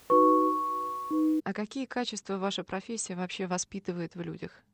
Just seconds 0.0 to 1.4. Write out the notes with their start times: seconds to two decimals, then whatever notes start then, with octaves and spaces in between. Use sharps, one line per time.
0.10 D#4 F#4 B4 C#6
1.10 D#4 B4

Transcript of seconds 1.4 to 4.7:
а какие качества ваша профессия вообще воспитывает в людях?